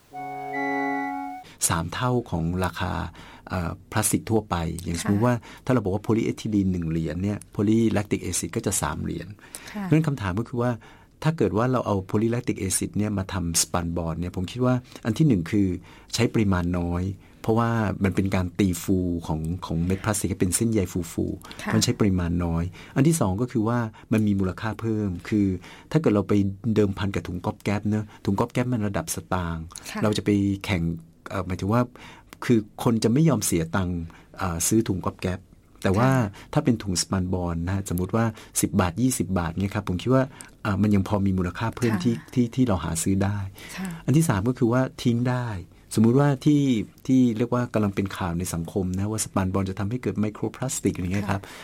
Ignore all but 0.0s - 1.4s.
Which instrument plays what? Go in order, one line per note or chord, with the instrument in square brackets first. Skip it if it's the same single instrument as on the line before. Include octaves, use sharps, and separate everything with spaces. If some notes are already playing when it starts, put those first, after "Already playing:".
[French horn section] C#3 [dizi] F#5
[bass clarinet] C#4 [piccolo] B6